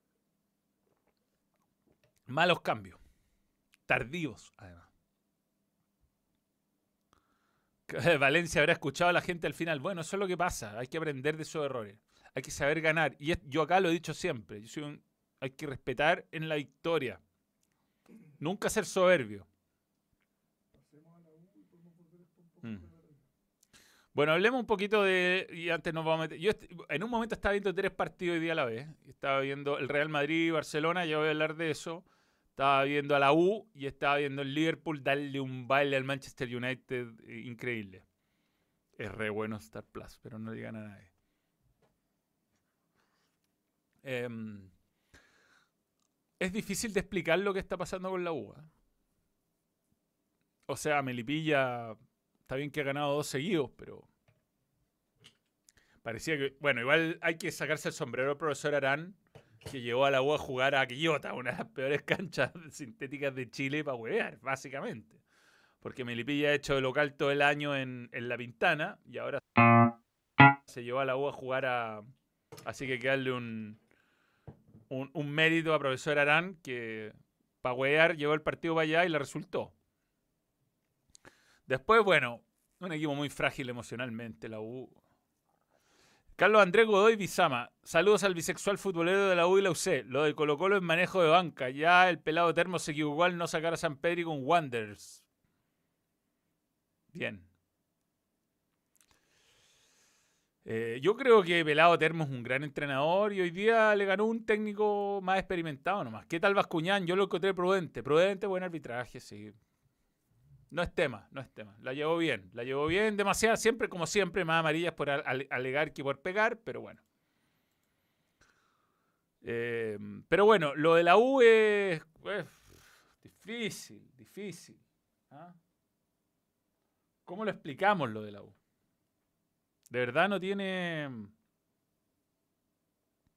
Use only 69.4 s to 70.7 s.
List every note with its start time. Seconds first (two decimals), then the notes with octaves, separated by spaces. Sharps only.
69.57 A#2
70.40 C#3